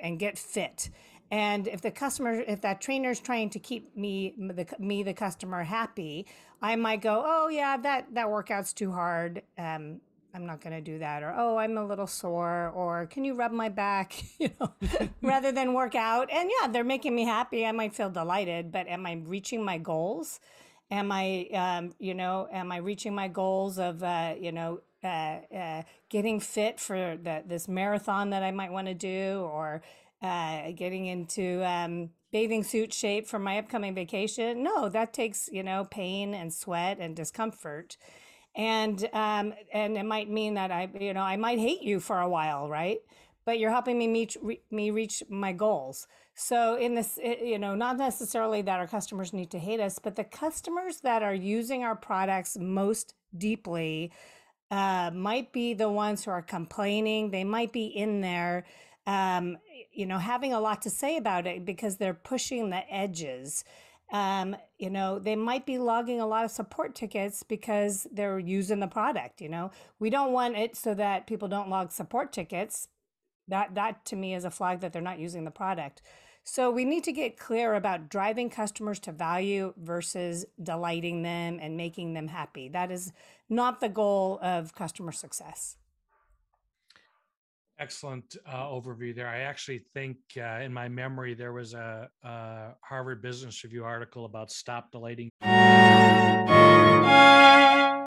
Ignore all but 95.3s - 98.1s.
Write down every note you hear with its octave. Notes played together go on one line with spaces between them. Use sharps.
A2 G3 F#4 A#5
A2 D#3 G3 F4 D#5 C#6
C#4 F5 G#5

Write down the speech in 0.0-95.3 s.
and get fit. And if the customer, if that trainer is trying to keep me, the, me, the customer happy, I might go, oh yeah, that, that workout's too hard. Um, I'm not going to do that. Or, oh, I'm a little sore. Or can you rub my back, you know, rather than work out. And yeah, they're making me happy. I might feel delighted, but am I reaching my goals? Am I, um, you know, am I reaching my goals of, uh, you know, uh, uh, getting fit for the, this marathon that I might want to do, or uh, getting into um, bathing suit shape for my upcoming vacation. No, that takes you know pain and sweat and discomfort, and um, and it might mean that I you know I might hate you for a while, right? But you're helping me meet re- me reach my goals. So in this, you know, not necessarily that our customers need to hate us, but the customers that are using our products most deeply uh, might be the ones who are complaining. They might be in there, um, you know, having a lot to say about it because they're pushing the edges. Um, you know, they might be logging a lot of support tickets because they're using the product. You know, we don't want it so that people don't log support tickets. That that to me is a flag that they're not using the product. So we need to get clear about driving customers to value versus delighting them and making them happy. That is not the goal of customer success. Excellent uh, overview there. I actually think uh, in my memory there was a, a, Harvard Business Review article about stop delighting